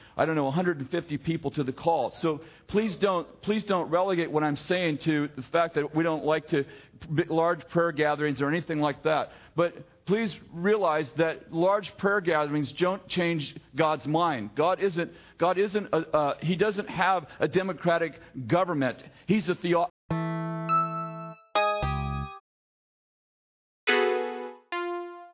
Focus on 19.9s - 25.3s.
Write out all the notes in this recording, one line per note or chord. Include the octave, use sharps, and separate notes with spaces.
E3 A3
E6
G#3 D#6 G#6
C#2 G4
B3 F#4 G#4 A4 B4
F4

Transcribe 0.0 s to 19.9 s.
I don't know, 150 people to the call. So please don't, please don't relegate what I'm saying to the fact that we don't like to large prayer gatherings or anything like that. But please realize that large prayer gatherings don't change God's mind. God isn't, God isn't, a, uh, He doesn't have a democratic government. He's a theo-